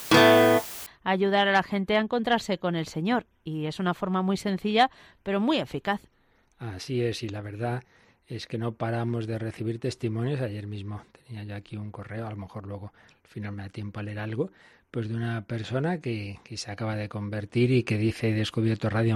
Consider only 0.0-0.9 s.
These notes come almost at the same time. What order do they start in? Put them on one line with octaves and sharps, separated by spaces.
A2 B3 A3